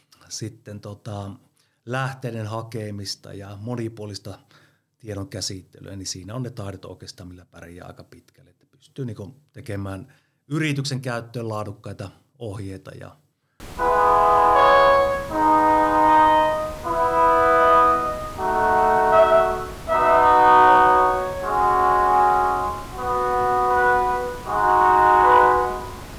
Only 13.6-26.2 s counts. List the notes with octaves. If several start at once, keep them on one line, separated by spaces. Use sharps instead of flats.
G#3 B3 E4 B4
C#5
G#3 B3 D#4
D#5
B3 E4
D#5
A3 D#4 F#4
E5
B3 D#4 F#4 E5
C#5
G#3 C#4 F#4
B3 F#4
B4
G#3 D#4 F#4
B4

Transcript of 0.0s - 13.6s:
sitten tota, lähteiden hakemista ja monipuolista tiedon käsittelyä, niin siinä on ne taidot oikeastaan, millä pärjää aika pitkälle. Että pystyy niin tekemään yrityksen käyttöön laadukkaita ohjeita ja,